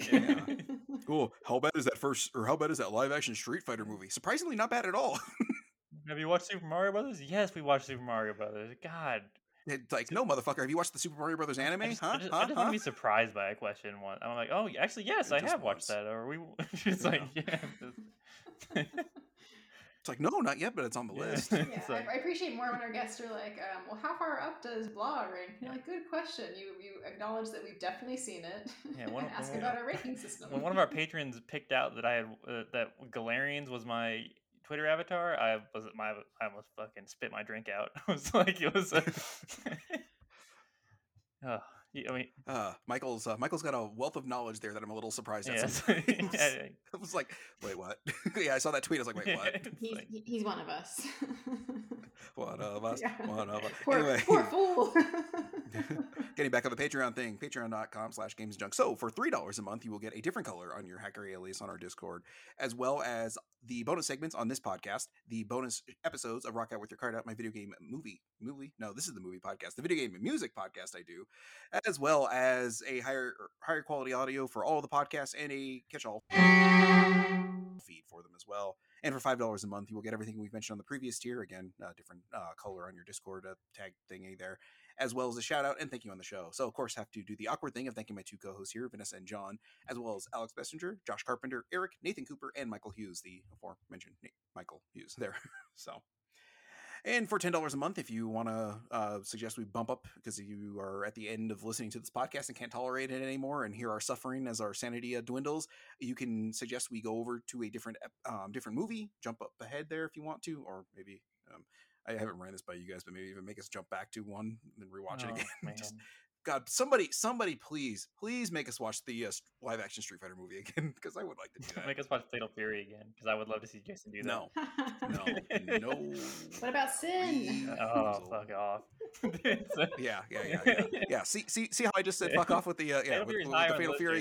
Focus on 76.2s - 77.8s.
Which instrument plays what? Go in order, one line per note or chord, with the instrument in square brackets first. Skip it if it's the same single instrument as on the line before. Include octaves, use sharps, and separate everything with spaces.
[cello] F#3 G4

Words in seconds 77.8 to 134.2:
feed for them as well. And for five dollars a month, you will get everything we've mentioned on the previous tier. Again, uh, different uh, color on your Discord uh, tag thingy there, as well as a shout out and thank you on the show. So, of course, have to do the awkward thing of thanking my two co-hosts here, Vanessa and John, as well as Alex Bessinger, Josh Carpenter, Eric, Nathan Cooper, and Michael Hughes, the aforementioned Michael Hughes. There, so. And for ten dollars a month, if you want to uh, suggest we bump up because you are at the end of listening to this podcast and can't tolerate it anymore, and hear our suffering as our sanity uh, dwindles, you can suggest we go over to a different um, different movie, jump up ahead there if you want to, or maybe um, I haven't ran this by you guys, but maybe even make us jump back to one and rewatch it Oh, again. Just God, somebody, somebody, please, please make us watch the uh, live action Street Fighter movie again because I would like to do that. Make us watch Fatal Fury again because I would love to see Jason do that. no, no, no. What about Sin? Oh, fuck off. Yeah, yeah, yeah, yeah. yeah. See, see, see how I just said fuck off with the uh, yeah Fatal with, Fury's with the Fatal Fury.